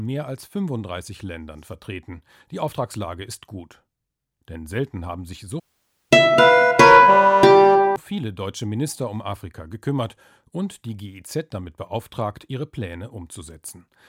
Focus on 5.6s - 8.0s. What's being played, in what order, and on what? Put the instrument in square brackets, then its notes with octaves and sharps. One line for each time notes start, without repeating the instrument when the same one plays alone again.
[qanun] E5
[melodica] B4 [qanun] F5
[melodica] A#4 C#5 [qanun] B4
[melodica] G3
[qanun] G4